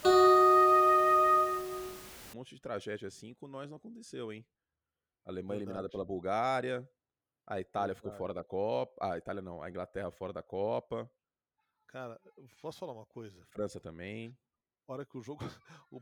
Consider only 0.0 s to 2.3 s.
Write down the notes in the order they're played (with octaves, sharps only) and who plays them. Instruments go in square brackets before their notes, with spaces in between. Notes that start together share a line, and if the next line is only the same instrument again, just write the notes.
[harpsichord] F#4 [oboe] D#5